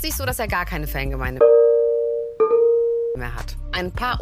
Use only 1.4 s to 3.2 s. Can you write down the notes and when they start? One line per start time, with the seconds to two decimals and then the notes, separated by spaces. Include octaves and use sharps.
1.41 A#4 D5
2.40 A4
2.51 A#4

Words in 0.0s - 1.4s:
nicht so, dass er gar keine Fangemeinde